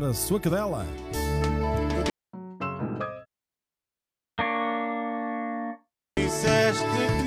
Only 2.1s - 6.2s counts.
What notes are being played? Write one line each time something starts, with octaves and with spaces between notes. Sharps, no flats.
F#3
F#2 C#3 C#4 C6 E6 E7
D2 G#2 B2 D3 E3 G3
C5 D#5 D6 D#6 G#6
A#3 D4 C#5